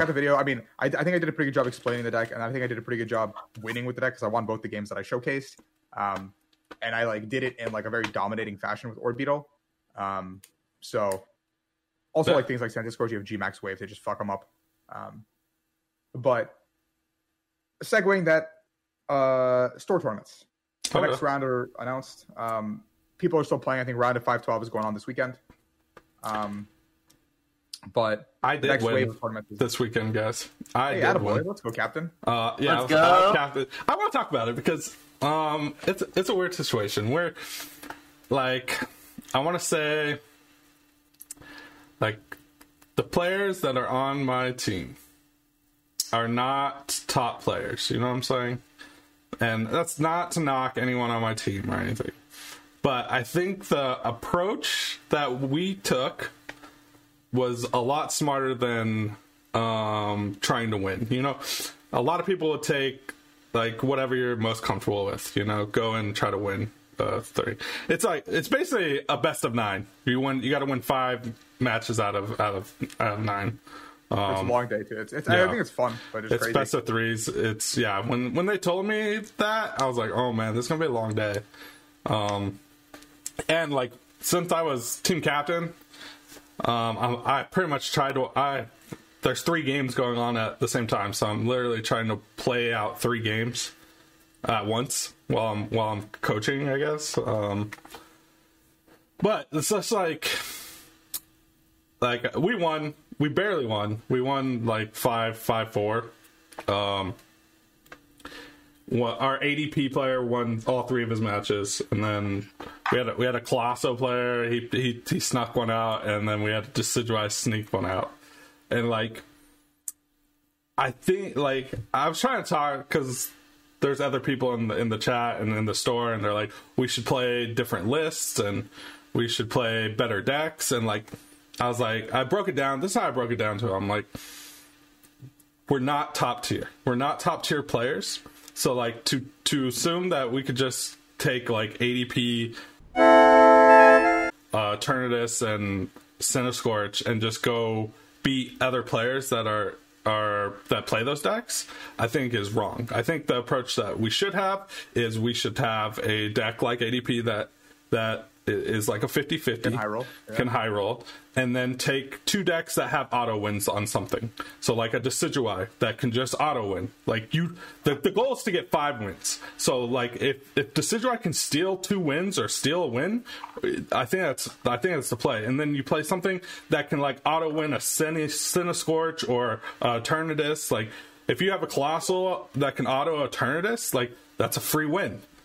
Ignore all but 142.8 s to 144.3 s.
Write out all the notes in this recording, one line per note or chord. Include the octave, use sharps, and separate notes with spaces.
C4 E4 A4 F#5
A5
G#5
A5
F5